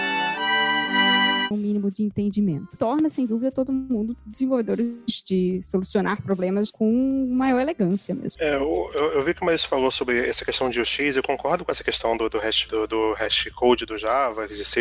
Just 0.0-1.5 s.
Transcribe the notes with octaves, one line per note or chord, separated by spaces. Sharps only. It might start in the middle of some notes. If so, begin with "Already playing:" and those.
Already playing: E3 G3 C#4 F#5 A5
D3 A3 D4 G5 B5
G3 B3 D4 G5 B5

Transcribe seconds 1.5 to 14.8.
um mínimo de entendimento. Torna, sem dúvida, todo mundo desenvolvedores de solucionar problemas com maior elegância mesmo. É, eu, eu, eu vi que o Maris falou sobre essa questão de UX, eu concordo com essa questão do, do, hash, do, do hash code do Java, de ser